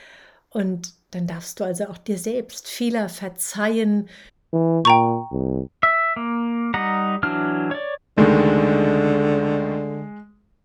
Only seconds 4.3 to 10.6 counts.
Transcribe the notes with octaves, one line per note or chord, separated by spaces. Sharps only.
E3
A#2 G5 A#5 C#6
C2
E5
A#3
G3 D#4 F#5 A#5
E3 F#3 D4 F6
C#5 D5
C#2 D3 D#3 G#3 A3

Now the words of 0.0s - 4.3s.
Und dann darfst du also auch dir selbst Fehler verzeihen